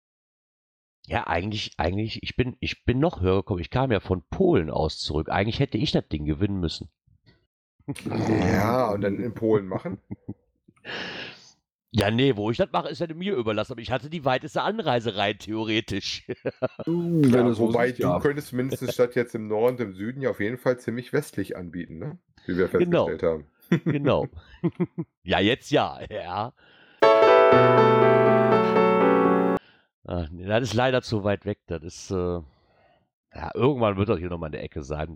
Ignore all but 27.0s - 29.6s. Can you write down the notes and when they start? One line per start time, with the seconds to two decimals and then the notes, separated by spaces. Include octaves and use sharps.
27.02 E4 A4 C#5
27.22 A4
27.27 E4 G4 B4
27.52 B2 A4
27.76 A3 A4
28.01 E4 G4
28.26 A3 G4
28.51 F#3 A4
28.76 F#3 A4
29.00 C#4 G4 B4
29.25 F#3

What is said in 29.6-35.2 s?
Ach, nee, das ist leider zu weit weg. Das ist, äh, ja, irgendwann wird das hier nochmal in der Ecke sein.